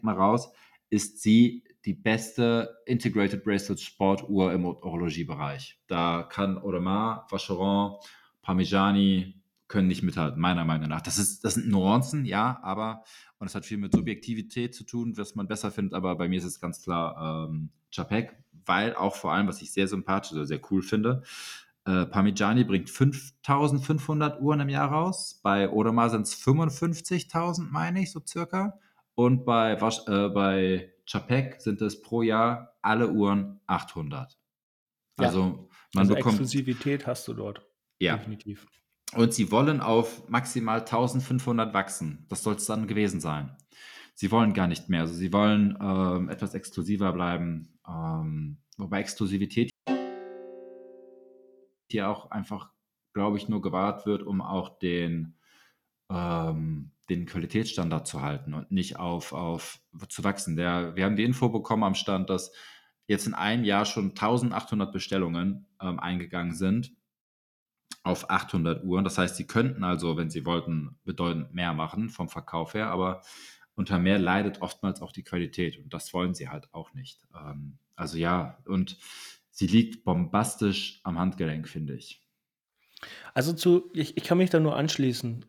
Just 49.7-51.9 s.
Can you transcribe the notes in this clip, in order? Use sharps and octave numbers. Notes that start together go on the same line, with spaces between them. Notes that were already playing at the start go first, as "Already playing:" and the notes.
G3 C4 F#4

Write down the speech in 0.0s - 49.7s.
mal raus, ist sie die beste Integrated Bracelet Sportuhr im Horologiebereich. Da kann Audemars, Vacheron, Parmigiani können nicht mithalten, meiner Meinung nach. Das, ist, das sind Nuancen, ja, aber, und es hat viel mit Subjektivität zu tun, was man besser findet, aber bei mir ist es ganz klar ähm, Chapek, weil auch vor allem, was ich sehr sympathisch oder sehr cool finde, äh, Parmigiani bringt 5500 Uhren im Jahr raus, bei Audemars sind es 55.000, meine ich, so circa, und bei, Wasch, äh, bei Chapek sind es pro Jahr alle Uhren 800. Ja. Also man also bekommt Exklusivität hast du dort. ja Definitiv. Und sie wollen auf maximal 1500 wachsen. Das soll es dann gewesen sein. Sie wollen gar nicht mehr. Also sie wollen ähm, etwas exklusiver bleiben. Ähm, wobei Exklusivität